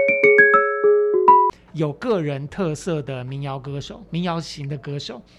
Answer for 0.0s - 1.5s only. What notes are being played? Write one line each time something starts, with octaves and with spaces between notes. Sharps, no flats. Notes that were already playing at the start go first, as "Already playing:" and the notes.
Already playing: G#4 C#5 C#7
D7
G#4 C#7
G#6
C#5 E6
G#4
F#4
B5